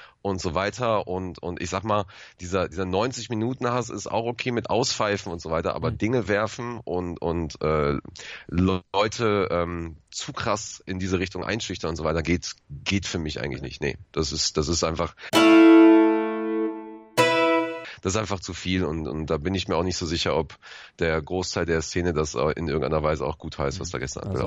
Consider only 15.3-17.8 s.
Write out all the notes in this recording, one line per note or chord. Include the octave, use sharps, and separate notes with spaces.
A3 E4 F5
E4 B4 E5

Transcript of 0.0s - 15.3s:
und so weiter. Und, und ich sag mal, dieser, dieser 90 Minuten Hass ist auch okay mit Auspfeifen und so weiter, aber mhm. Dinge werfen und, und äh, Leute ähm, zu krass in diese Richtung einschüchtern und so weiter, geht, geht für mich eigentlich nicht. Nee, das ist, das ist einfach,